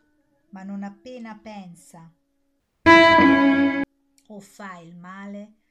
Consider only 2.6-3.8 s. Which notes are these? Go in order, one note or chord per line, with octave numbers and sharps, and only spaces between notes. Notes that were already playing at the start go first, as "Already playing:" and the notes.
E4
C#4